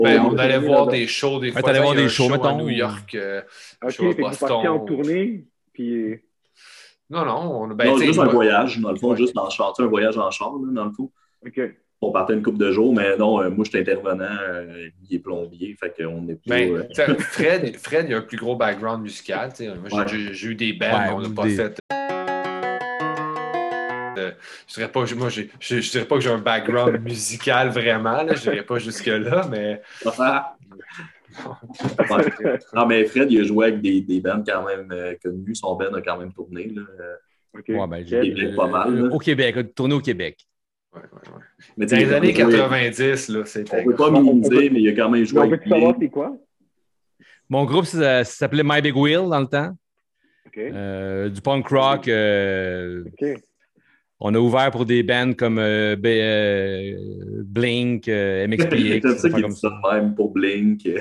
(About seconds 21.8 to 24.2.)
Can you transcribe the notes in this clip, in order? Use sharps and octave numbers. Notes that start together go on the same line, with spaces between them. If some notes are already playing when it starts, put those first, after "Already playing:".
C#4
F#3
C#4
F#3
B3
B3
D#3
D#3
B3
F4
B3
B2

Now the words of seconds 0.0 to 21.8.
Ben, on allait voir des shows des fois. t'allais voir il y a des shows, show à mettons. New York, euh, Ok, show que vous Boston. en tournée, puis... Non, non, on, ben, non, juste un voyage, dans le fond, Ouais. juste dans le char, tu sais, un voyage en char, là, dans le fond. Ok. On partait une couple de jours, mais non, euh, moi, je suis intervenant, euh, il est plombier, fait qu'on n'est pas... Ben, euh, tu sais, Fred, Fred, il a un plus gros background musical. tu sais. Moi, j'ai- Ouais. eu des bands, Ouais, on n'a pas des- fait.